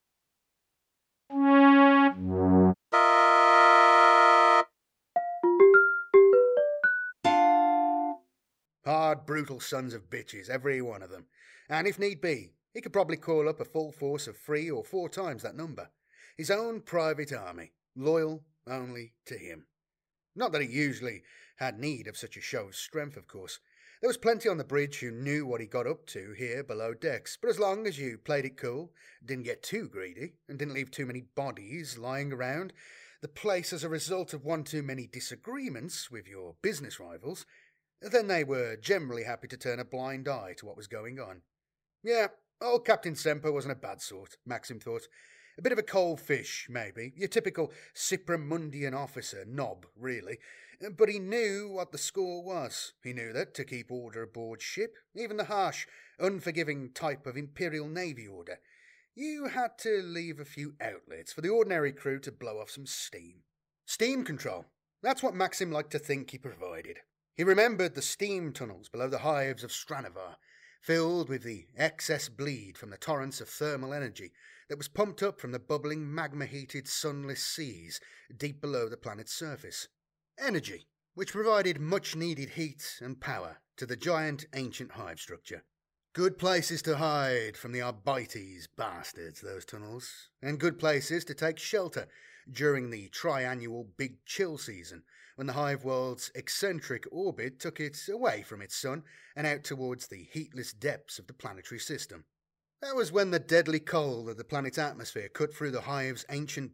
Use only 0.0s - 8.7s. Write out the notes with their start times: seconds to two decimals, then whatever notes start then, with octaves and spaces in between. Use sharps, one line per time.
1.32 C#4
2.13 F#2
2.93 F4 A#4 D#5 E5
5.16 F5
5.43 F4
5.60 G4
5.74 F6
6.14 G4
6.33 B4
6.57 D5
6.84 F#6
7.24 D4 F4 F5 F#5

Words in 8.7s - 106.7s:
Hard, brutal sons of bitches, every one of them. And if need be, he could probably call up a full force of three or four times that number. His own private army, loyal only to him. Not that he usually had need of such a show of strength, of course. There was plenty on the bridge who knew what he got up to here below decks, but as long as you played it cool, didn't get too greedy, and didn't leave too many bodies lying around, the place as a result of one too many disagreements with your business rivals, then they were generally happy to turn a blind eye to what was going on. Yeah, old Captain Semper wasn't a bad sort, Maxim thought. A bit of a cold fish, maybe. Your typical Cypramundian officer, knob, really. But he knew what the score was. He knew that to keep order aboard ship, even the harsh, unforgiving type of Imperial Navy order, you had to leave a few outlets for the ordinary crew to blow off some steam. Steam control. That's what Maxim liked to think he provided. He remembered the steam tunnels below the hives of Stranavar, filled with the excess bleed from the torrents of thermal energy that was pumped up from the bubbling magma heated sunless seas deep below the planet's surface. Energy, which provided much needed heat and power to the giant ancient hive structure. Good places to hide from the Arbites bastards, those tunnels, and good places to take shelter during the triannual big chill season, when the hive world's eccentric orbit took it away from its sun and out towards the heatless depths of the planetary system. That was when the deadly cold of the planet's atmosphere cut through the hive's ancient